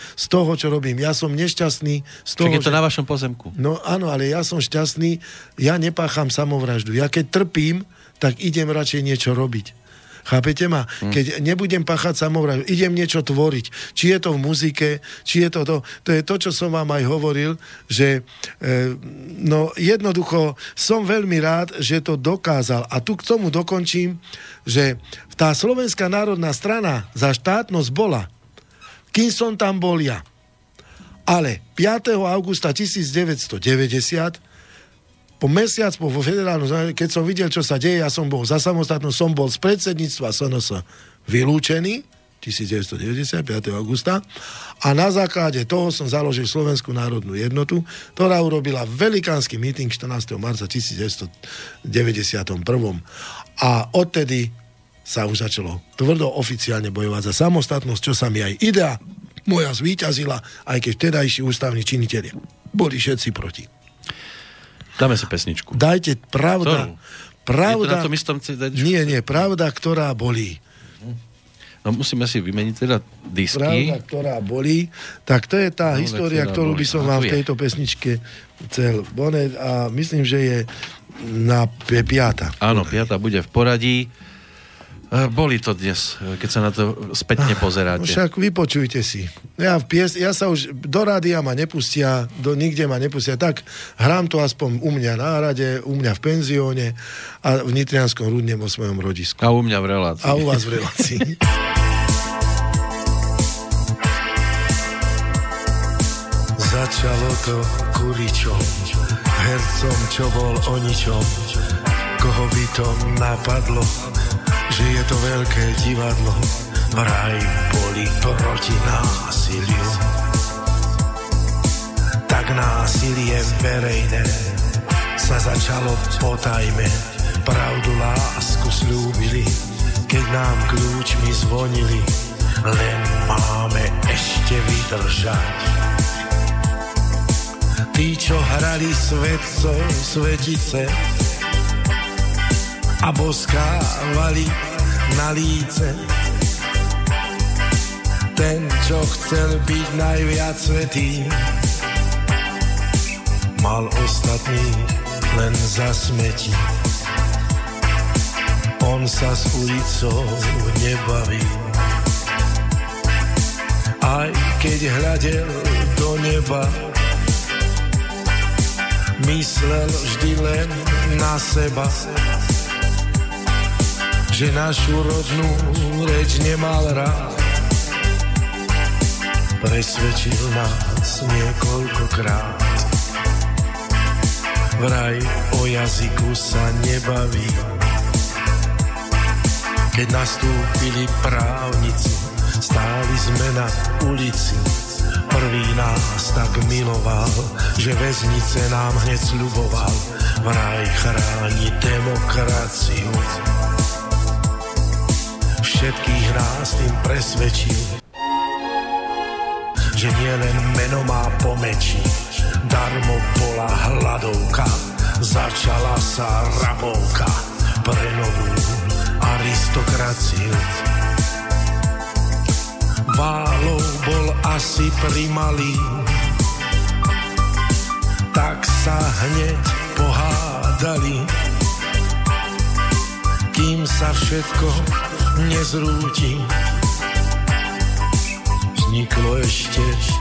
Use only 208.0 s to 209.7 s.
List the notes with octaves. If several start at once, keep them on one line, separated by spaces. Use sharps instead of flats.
C#4 F4 G#4 A#5
A#3 C#4 F#4 G#5
A#3 F4 G#4 G#5